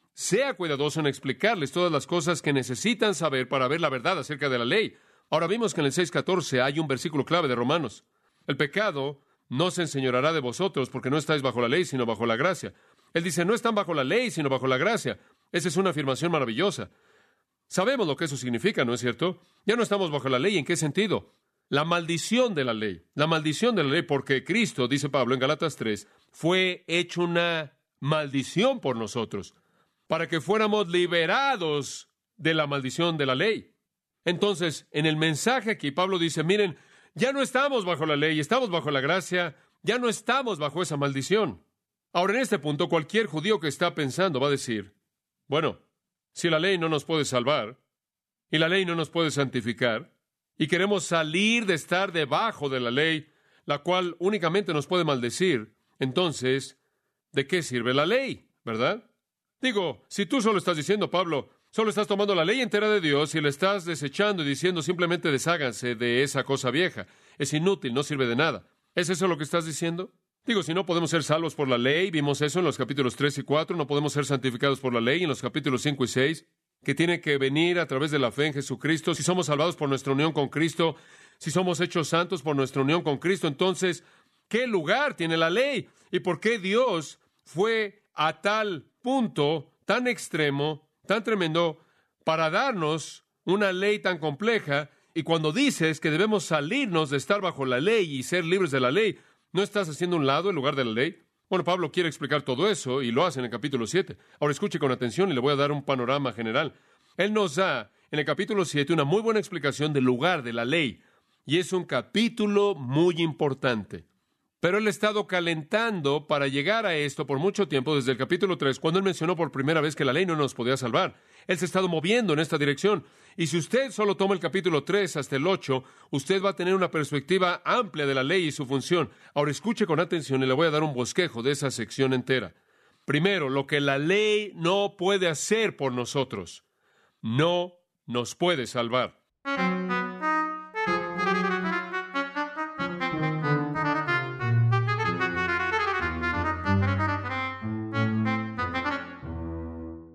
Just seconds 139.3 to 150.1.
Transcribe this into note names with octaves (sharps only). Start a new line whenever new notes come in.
C#4
F#3 C4
F#3 B3
D#4
A4
F3 G#4
F#3 G#4
G4
G#4
G4
F#4
E4
F4
F#4
C#4
D4
D#4
F3 C#4
C4
D#3
C4
D3 B3
D3 D#4
D4
D#4
C3 F4
A#2 F#4
G4
G#4
A4
F2 G#4
F#4
F#4
F4
F#4
A4
G#4
G4
F#4
E2 F4
F4
F2 D4
D#4
G2 D4
C4
C#4
D#4
D4
B3
C4
A2
A2 C#4
C4
F2 B3
C4
D4
C#4
E2